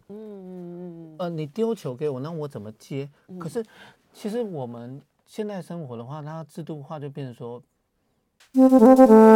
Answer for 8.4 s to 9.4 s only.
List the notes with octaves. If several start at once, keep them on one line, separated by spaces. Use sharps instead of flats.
C4
C4
A3
C4
C4
A3